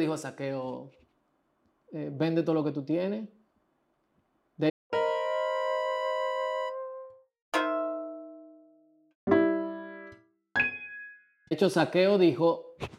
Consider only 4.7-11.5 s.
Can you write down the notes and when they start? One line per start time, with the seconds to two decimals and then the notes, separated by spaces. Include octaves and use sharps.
4.93 A#4 C5 D#5 B5
7.54 D#3 D#4 C5 E5
9.27 G3 E4
10.56 G#6 D#7